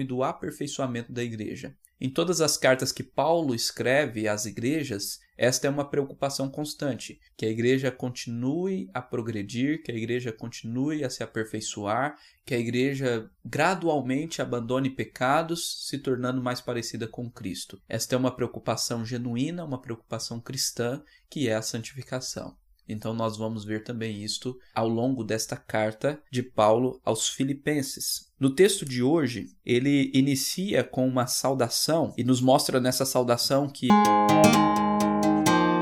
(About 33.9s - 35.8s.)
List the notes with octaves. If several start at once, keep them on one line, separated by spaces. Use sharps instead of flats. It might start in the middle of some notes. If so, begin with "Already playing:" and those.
Already playing: G#3
G#2
D#3
A#3
D#2 G#3
D#2
D#2
D#3
D#2 F3 A#3